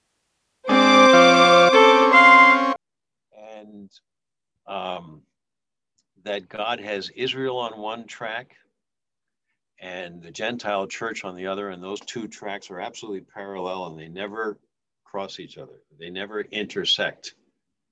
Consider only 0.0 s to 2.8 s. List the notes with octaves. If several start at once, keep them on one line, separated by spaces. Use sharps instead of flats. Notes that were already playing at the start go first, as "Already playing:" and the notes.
G#3 C4 D4 C5 D6
F3 F4 C#5
C4 C#4 A4
F5 C6